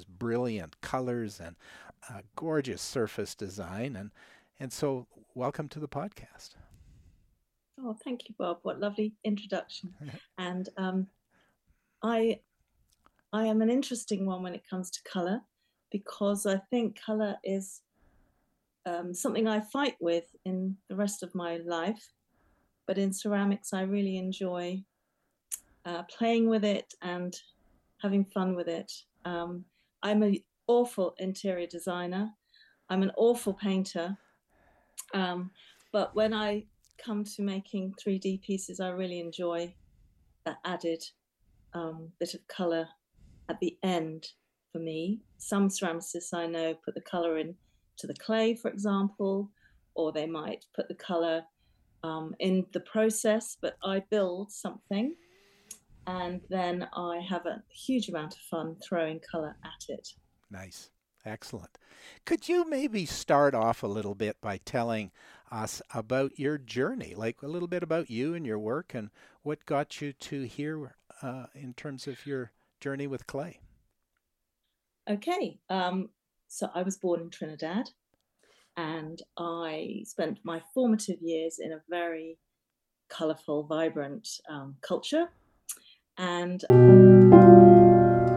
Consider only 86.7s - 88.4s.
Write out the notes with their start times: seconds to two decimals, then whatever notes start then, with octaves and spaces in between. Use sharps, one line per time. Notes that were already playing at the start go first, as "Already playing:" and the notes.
Already playing: B2 G4
86.88 G3
87.32 G3 F4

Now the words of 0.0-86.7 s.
brilliant colors and uh, gorgeous surface design and and so welcome to the podcast. Oh, thank you, Bob. What lovely introduction. and um, I I am an interesting one when it comes to color because I think color is um, something I fight with in the rest of my life. But in ceramics, I really enjoy uh, playing with it and having fun with it. Um, I'm an awful interior designer. I'm an awful painter. Um, but when I come to making 3D pieces, I really enjoy that added um, bit of color at the end for me. Some ceramicists I know put the color in to the clay, for example, or they might put the color um, in the process, but I build something and then I have a huge amount of fun throwing color at it. Nice. Excellent. Could you maybe start off a little bit by telling us about your journey, like a little bit about you and your work and what got you to here uh, in terms of your journey with clay? Okay, um, so I was born in Trinidad and I spent my formative years in a very colourful, vibrant um, culture. And